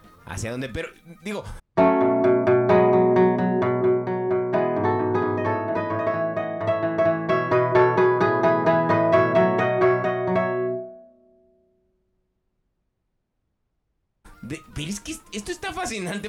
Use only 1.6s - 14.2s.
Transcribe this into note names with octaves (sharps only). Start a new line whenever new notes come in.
F#3 A3 C#4
B2
B2
B2
F#3 G#3 B3
F#3
F#3
F#3
B2
B2
F#3
B2
E3 G#3 B3
G#2
F#4 A4
G#2
G#4 B4
G#2
D#5
A2 A4 C#5
E3
B4 D#5
A2 C#5
D#5
C#5 E5
E3
E3 D#5 F#5
A2
C#5 E5
E3
C#5 E5
E3
B2 C#5 E5
B2 B4 D#5
B2 A4 C#5
B2 G#4 B4
A2 G#4 B4
E3 G#4 B4
E3 G#4 B4
A2 B4 D#5
B2 C#5 E5
F#3 C#5 E5
B2 D#5 F#5
B2 C#5 E5
B2 D#5 F#5
F#3
C#5 E5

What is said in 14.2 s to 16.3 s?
de- pero es que esto está fascinante.